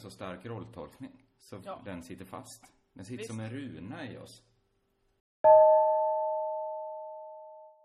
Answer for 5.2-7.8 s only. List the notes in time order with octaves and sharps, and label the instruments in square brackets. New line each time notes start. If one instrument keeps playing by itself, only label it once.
[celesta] D#5 A5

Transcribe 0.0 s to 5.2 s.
så stark rolltolkning. Så Ja. den sitter fast. Den sitter Visst. som en runa i oss.